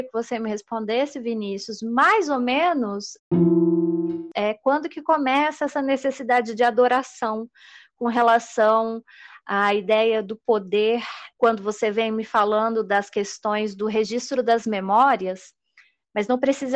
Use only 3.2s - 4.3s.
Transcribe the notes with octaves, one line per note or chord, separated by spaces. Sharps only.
F3 E4